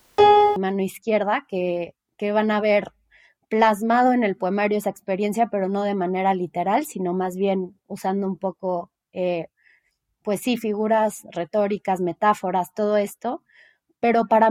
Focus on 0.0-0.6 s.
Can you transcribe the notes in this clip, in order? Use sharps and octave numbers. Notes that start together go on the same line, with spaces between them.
G#4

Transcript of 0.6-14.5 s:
mano izquierda, que, que van a ver plasmado en el poemario esa experiencia, pero no de manera literal, sino más bien usando un poco, eh, pues sí, figuras retóricas, metáforas, todo esto. Pero para